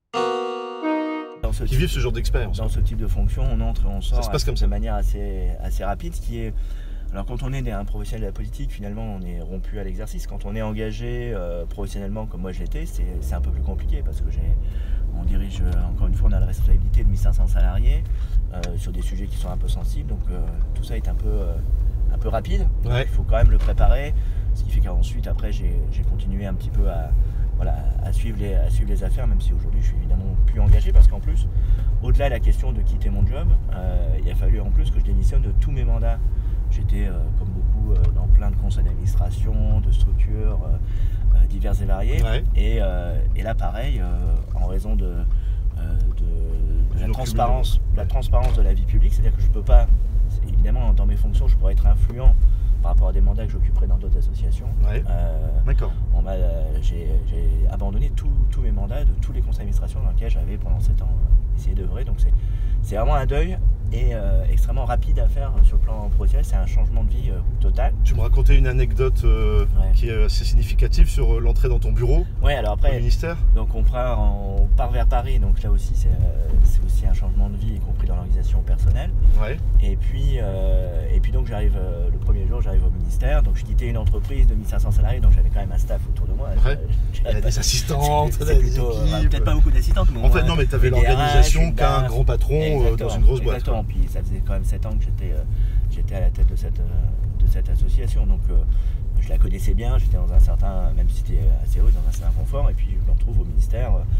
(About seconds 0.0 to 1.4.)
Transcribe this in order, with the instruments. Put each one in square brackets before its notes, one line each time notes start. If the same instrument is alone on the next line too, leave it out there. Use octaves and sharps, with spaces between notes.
[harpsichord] A#3 B3 F#4
[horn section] D#4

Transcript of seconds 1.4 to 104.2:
Ce qui type- vivent ce genre d'expérience. Dans ce type de fonction, on entre et on sort Ça se passe assez- comme ça. de manière assez, assez rapide, ce qui est alors quand on est un professionnel de la politique, finalement on est rompu à l'exercice. Quand on est engagé euh, professionnellement comme moi je l'étais, c'est un peu plus compliqué parce que on dirige, encore une fois, on a la responsabilité de 1500 salariés sur des sujets qui sont un peu sensibles. Donc tout ça est un peu, un peu rapide. Il faut quand même le préparer. Ce qui fait qu'ensuite, après, j'ai continué un petit peu à, voilà, à, suivre les, à suivre les affaires, même si aujourd'hui je suis évidemment plus engagé, parce qu'en plus, au-delà de la question de quitter mon job, euh, il a fallu en plus que je démissionne de tous mes mandats. J'étais, euh, comme beaucoup, euh, dans plein de conseils d'administration, de structures diverses et variées. Et, là, pareil, en raison de, la, transparence, la transparence de la vie publique, c'est-à-dire que je ne peux pas, évidemment, dans mes fonctions, je pourrais être influent par rapport à des mandats que j'occuperai dans d'autres associations. Euh, D'accord. j'ai, abandonné tous mes mandats de tous les conseils d'administration dans lesquels j'avais pendant 7 ans euh, essayé d'œuvrer. Donc c'est vraiment un deuil et euh, extrêmement rapide à faire sur le plan professionnel. C'est un changement de vie total. Tu me racontais une anecdote qui est assez significative sur l'entrée dans ton bureau ouais, alors après, au ministère. Donc on part, on part vers Paris, donc là aussi c'est, aussi un changement de vie, y compris dans l'organisation personnelle. Ouais. Et puis, et puis donc j'arrive le premier jour, j'arrive au ministère. Donc je quittais une entreprise de 1500 salariés, donc j'avais quand même un staff autour de moi. Il y a des assistantes, des équipes. Peut-être pas beaucoup d'assistantes, En fait, non, mais tu avais l'organisation qu'un grand patron euh, dans une grosse boîte. Exactement. Puis ça faisait quand même 7 ans que j'étais euh, j'étais à la tête de cette, euh, de cette association. Donc je la connaissais bien, j'étais dans un certain, même si c'était assez haut, dans un certain confort. Et puis je me retrouve au ministère.